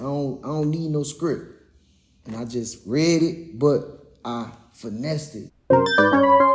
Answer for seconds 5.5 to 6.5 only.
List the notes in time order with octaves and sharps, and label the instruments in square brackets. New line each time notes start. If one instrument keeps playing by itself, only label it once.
[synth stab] F#2 C3 A#4 [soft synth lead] C5
[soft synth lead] G6 [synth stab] A6
[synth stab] G#2 B4 D5
G2 C#4 C#5
[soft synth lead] B5
[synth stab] C#4 [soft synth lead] C6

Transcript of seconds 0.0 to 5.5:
I don't. I don't need no script. And I just read it, but I finessed it.